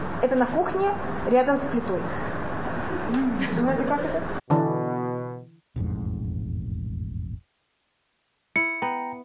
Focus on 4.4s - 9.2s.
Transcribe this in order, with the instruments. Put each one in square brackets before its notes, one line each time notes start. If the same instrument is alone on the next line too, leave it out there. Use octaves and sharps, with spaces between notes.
[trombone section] B2 [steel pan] D3 E3 D4
[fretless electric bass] E1 A1 F2 G#2
[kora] E4 [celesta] C#7
[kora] B3 [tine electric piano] G5 A#5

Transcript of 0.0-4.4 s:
это на кухне рядом с плитой. Знаете, как это?